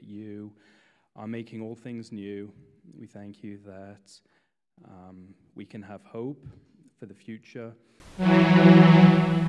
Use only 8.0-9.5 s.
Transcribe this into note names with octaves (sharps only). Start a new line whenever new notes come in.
E3 F#3